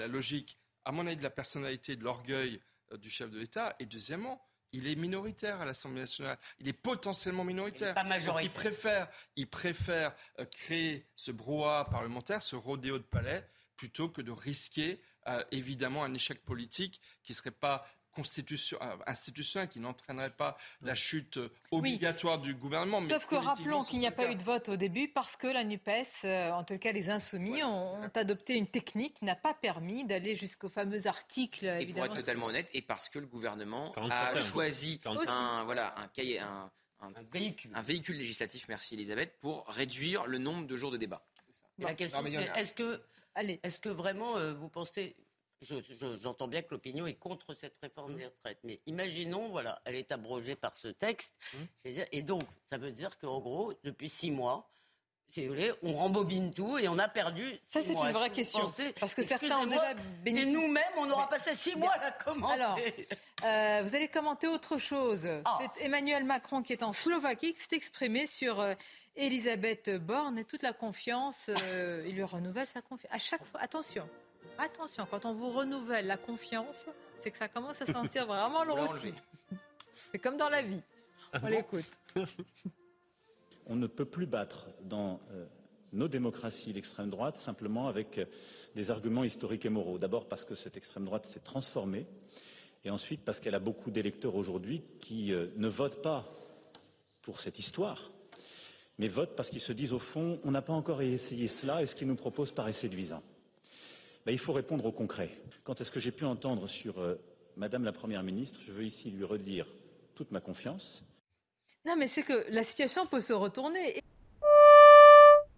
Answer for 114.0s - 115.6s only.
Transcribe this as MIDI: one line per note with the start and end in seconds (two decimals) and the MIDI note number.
114.45 115.35 74